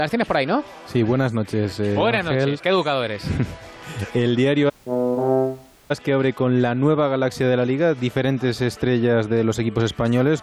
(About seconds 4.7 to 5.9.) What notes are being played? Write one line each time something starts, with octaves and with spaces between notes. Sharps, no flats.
B2
C3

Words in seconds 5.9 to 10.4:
As que abre con la nueva galaxia de la liga, diferentes estrellas de los equipos españoles